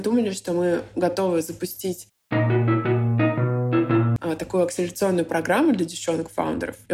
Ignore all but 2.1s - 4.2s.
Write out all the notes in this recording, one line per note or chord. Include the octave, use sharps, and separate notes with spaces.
A#2 D#4
F#4
E4
A#2 F#4
D#4
B2
E4
A#2 E4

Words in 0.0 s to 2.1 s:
думали, что мы готовы запустить